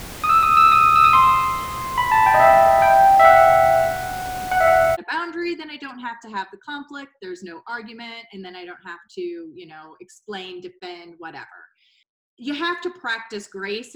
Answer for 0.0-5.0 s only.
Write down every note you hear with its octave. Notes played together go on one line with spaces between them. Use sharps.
D#6
E6
D#6
E6
D#6
E6
D#6
C6
B5
A5
G5
D#5
E5
G5
E5
F#5
F#5
E5
F#5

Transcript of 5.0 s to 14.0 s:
a boundary, then I don't have to have the conflict. There's no argument, and then I don't have to, you know, explain, defend, whatever. You have to practice grace